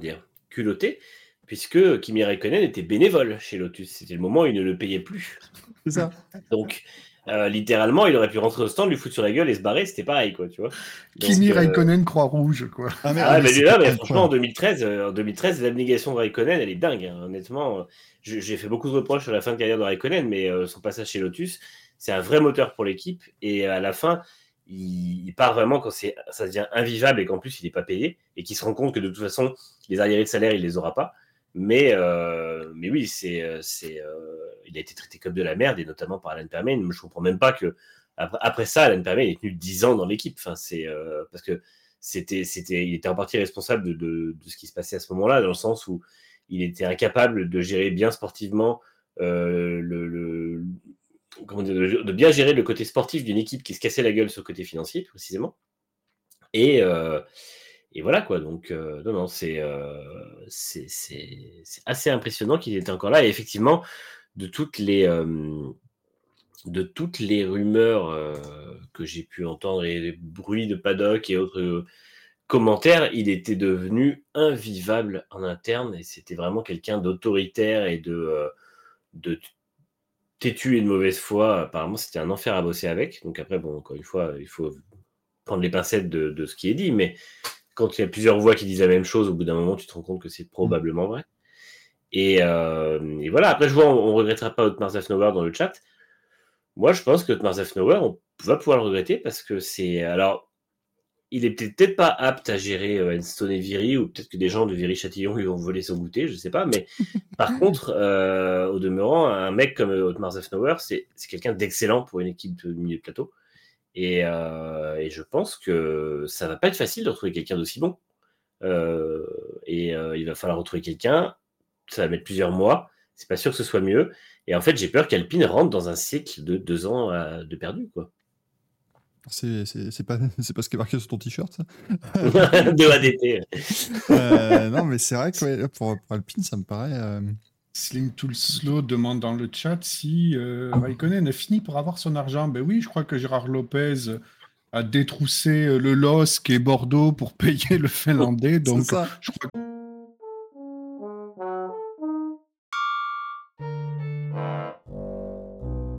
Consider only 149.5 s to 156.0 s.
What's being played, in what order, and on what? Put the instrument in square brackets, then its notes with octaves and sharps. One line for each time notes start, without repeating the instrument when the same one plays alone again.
[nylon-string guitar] A#3
[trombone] A4
C#4
G#3
F#3
A4
D#4
[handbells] C#6 D6 F6 C#7
[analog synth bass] D3 [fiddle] A#4
[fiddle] A4
[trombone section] F2 A2 [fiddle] B4
[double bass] G1
B1